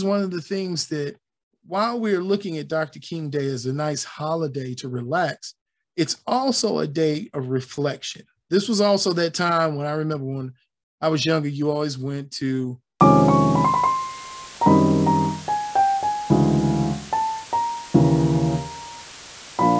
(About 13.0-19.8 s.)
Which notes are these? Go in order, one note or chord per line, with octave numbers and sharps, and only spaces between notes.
F2 C3 D#3 G#3 C#4 D6
C#6
B5
C6
B5
C6
A#5
F#2 D#3 G3 C4 D#4 B5
A#5
G#5
G5
G#5
D2 C#3 E3 G#3
A5
A#5
D#2 C#3 E3
A#2 F3 A#3 D4 B5